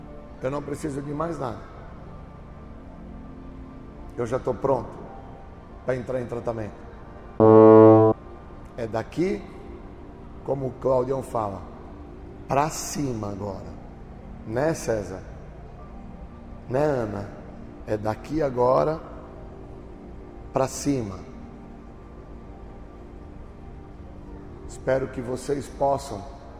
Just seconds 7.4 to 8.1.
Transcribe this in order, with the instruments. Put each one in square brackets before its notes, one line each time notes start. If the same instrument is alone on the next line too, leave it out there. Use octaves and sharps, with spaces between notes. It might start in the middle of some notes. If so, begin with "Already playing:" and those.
Already playing: [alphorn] A2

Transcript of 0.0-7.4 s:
eu não preciso de mais nada. Eu já estou pronto para entrar em tratamento.